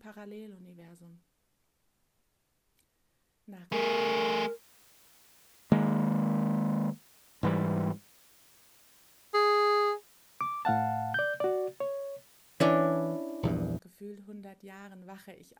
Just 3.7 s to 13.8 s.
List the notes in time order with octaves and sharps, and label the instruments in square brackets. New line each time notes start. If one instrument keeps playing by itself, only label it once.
[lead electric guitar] A3 G#4 [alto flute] A#4
[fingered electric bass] D#3 G#3 A#3
G#2 E3 G3
[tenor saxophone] G#4
[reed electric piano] D6
A2 F5 F#5 A5
D5 G6
F#4 D5
C#5
[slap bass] E3 [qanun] C#4 D4 E4
[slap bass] A#1 E2 G2